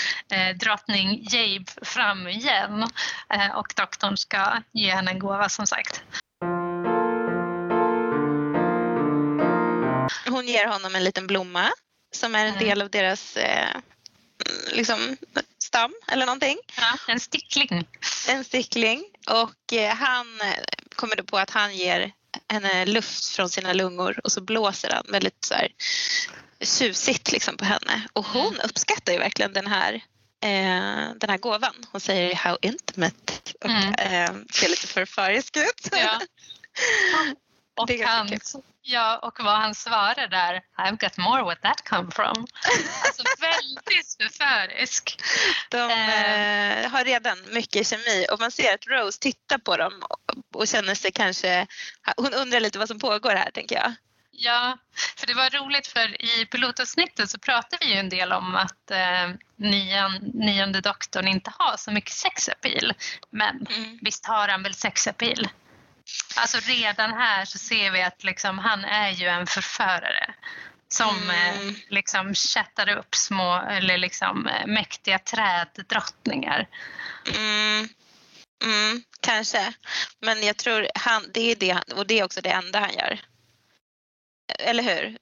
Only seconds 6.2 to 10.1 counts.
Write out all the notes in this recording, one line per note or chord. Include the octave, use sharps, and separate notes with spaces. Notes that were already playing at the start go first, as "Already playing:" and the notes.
F3
A#3 F4 A4
F3
A#3 F4 A4
D3
F3 A#3 D#4
D3
F3 A#3 D#4
C3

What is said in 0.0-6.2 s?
eh, drottning Jabe fram igen. Eh, och doktorn ska ge henne en gåva som sagt.